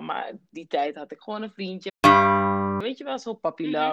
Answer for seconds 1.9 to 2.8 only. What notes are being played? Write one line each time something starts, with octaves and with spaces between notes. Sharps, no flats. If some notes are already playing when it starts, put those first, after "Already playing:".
G2 G3